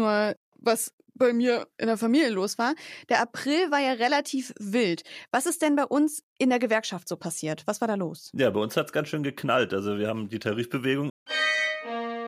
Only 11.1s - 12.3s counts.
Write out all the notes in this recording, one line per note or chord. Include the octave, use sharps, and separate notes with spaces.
D#5 G6 A#6 B6 C#7
A#3